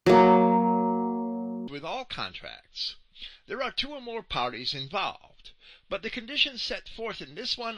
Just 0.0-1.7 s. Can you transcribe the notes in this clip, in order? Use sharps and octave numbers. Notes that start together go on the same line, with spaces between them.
F#3 A#3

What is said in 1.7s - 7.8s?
with all contracts, there are two or more parties involved, but the conditions set forth in this one